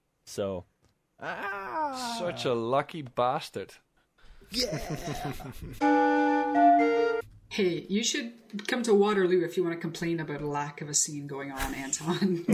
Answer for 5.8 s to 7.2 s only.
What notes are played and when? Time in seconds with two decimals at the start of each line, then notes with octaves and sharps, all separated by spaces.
5.81 D4 B4 G#5
6.55 D4 F5
6.79 A#4 C7
6.97 A4